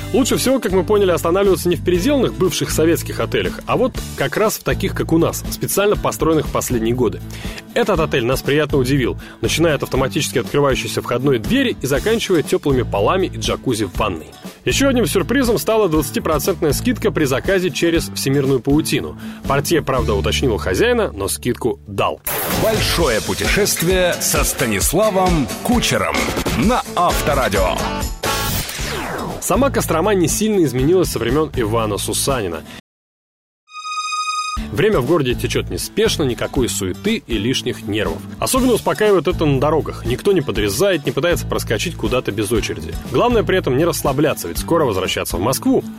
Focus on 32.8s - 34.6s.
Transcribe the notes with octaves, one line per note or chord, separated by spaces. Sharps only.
D#6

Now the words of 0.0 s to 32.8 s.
Лучше всего, как мы поняли, останавливаться не в переделанных бывших советских отелях, а вот как раз в таких, как у нас, специально построенных в последние годы. Этот отель нас приятно удивил, начиная от автоматически открывающейся входной двери и заканчивая теплыми полами и джакузи в ванной. Еще одним сюрпризом стала 20% скидка при заказе через всемирную паутину. Партия, правда, уточнила хозяина, но скидку дал. Большое путешествие со Станиславом Кучером на Авторадио. Сама Кострома не сильно изменилась со времен Ивана Сусанина.